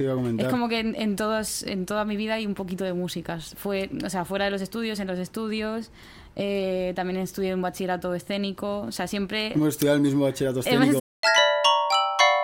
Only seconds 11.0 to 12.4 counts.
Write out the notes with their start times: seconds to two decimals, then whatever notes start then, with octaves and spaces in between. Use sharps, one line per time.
11.23 E5 A5 F6 G#6 A#6
11.35 D5 B5 B6
11.64 A#5 C#6 F#7
11.90 G5 E6 F#7
12.19 D5 F5 F#5 B5 C#6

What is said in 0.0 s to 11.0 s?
iba a comentar. Es como que en, en, todas, en toda mi vida hay un poquito de músicas. Fue, o sea, fuera de los estudios, en los estudios. Eh, también estudié un bachillerato escénico. O sea, siempre. Hemos estudiado el mismo bachillerato escénico.